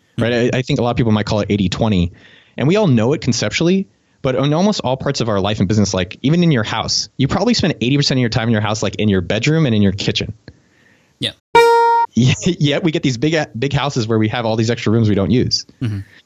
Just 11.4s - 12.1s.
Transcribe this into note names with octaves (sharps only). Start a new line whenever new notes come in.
A#4